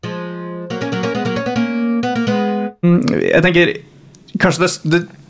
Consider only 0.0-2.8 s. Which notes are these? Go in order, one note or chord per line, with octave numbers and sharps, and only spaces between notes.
F3 G#3
F#3 A#3
A#3 C#4
F#3 A#3
A#3 C#4
G#3 B3
F#3 A#3
C#4
B3
A#3 C#4
B3
A#3
G#3 B3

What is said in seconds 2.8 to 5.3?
Jeg tenker Kanskje det, det